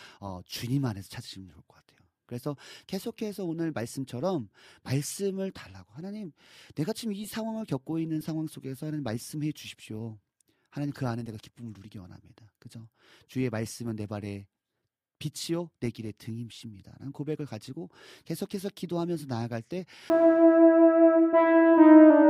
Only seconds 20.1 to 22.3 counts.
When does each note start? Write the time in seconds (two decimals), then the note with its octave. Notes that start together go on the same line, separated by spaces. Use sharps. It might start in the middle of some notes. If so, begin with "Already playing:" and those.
Already playing: E4
21.33 E4
21.77 D#4
22.10 D4